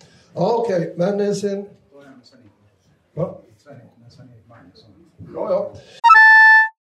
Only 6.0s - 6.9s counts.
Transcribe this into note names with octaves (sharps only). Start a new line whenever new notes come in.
A#5
E6
A5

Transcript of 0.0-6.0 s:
ja okej. Men eh, sen... Va? Ja,